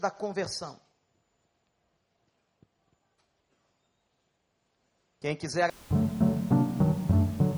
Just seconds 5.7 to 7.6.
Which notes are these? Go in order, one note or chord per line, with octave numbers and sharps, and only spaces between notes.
G2 D3 F#3 A3
D3 F#3 A3
C3 F#3 A#3 D4
G2 D#3 F#3
F#2 F#3 A3 D4
D3 F#3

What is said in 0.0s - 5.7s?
da conversão. Quem quiser